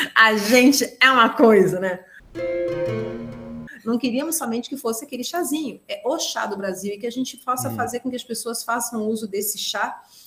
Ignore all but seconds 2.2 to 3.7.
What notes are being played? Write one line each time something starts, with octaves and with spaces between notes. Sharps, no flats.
E4 F4 C5
D#3 C5
A#2 A3
D#2
D#2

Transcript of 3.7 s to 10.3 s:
Não queríamos somente que fosse aquele chazinho, é o chá do Brasil e que a gente possa hum. fazer com que as pessoas façam uso desse chá